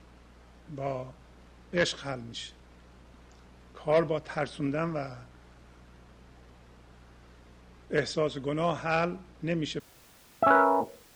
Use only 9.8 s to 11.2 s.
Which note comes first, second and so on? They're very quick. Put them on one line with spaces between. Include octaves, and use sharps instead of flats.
E5 C#4 B4 A#4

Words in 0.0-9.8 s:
با عشق حل میشه. کار با ترسوندن و احساس گناه حل نمیشه.